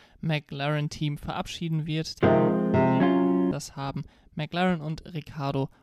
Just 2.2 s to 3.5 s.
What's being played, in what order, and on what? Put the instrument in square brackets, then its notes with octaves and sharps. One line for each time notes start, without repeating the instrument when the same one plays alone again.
[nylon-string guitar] C3 D#3 [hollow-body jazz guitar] F3 G#3 C4 F4
[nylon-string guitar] C3
[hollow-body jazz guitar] F#3 C#4 F4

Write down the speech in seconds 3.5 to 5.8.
Das haben McLaren und Ricciardo